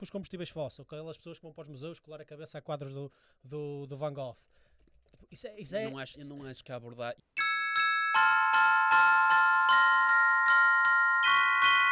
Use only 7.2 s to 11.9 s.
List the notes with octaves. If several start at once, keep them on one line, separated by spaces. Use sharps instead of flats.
E6 G#6 C#7 E7
E6 G#6 C#7 E7
A5 C6 F6 A6
A5 C6 F6 A6
A5 C6 F6 A6
A5 C6 F6 A6
C6 F6 A#6
C6 F6 A#6
C6 F6 A#6
C6 F6 A#6
C#6 F#6 B6 D#7 G7
C#6 F#6 B6 D#7 G7